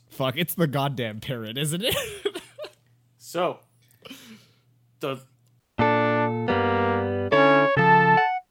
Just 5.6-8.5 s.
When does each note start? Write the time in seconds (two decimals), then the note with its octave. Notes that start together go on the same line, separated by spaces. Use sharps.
5.79 A#2 D4 A4
6.48 G2 G3 A#3 B3
7.32 D3 C#4 E4 A4 C#5
7.77 C#3 F3 A4 A5
8.17 F#5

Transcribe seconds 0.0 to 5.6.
Fuck, it's the goddamn parrot, isn't it? So, the